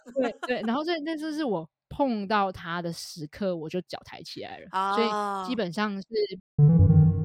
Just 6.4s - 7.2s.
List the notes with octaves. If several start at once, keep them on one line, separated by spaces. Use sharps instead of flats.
D3
E3
F#2
D#3